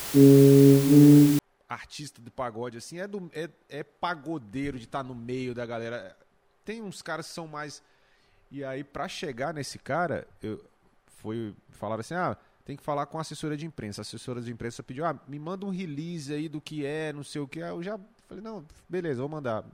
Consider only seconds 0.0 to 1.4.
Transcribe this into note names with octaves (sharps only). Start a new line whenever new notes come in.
C#3
D3